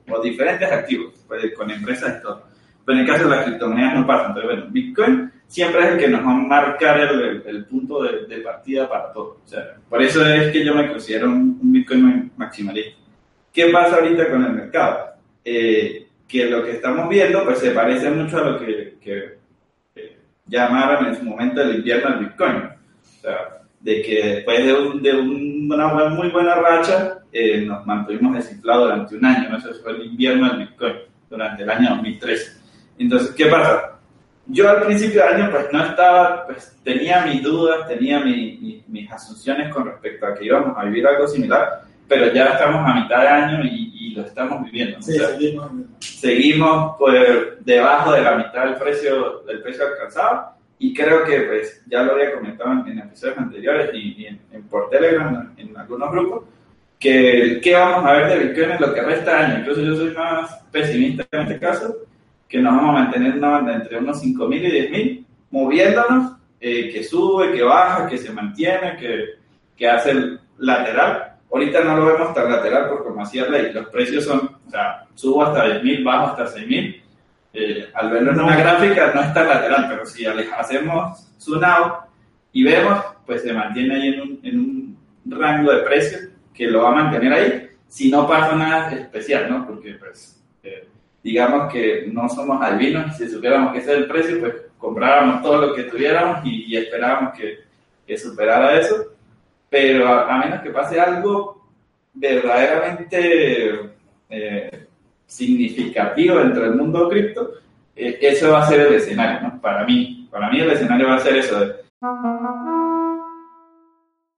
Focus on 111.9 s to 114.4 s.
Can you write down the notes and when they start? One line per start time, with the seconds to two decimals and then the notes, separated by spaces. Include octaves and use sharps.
112.03 B3
112.24 A#3
112.43 B3
112.64 E4